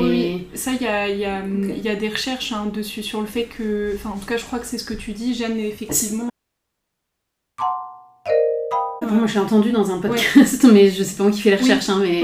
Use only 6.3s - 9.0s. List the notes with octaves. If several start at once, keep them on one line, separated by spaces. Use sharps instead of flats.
F#5 A5 A#5 C6 D6
A#4 C5 D5 D#5 F5
F5 G5 B5 D#6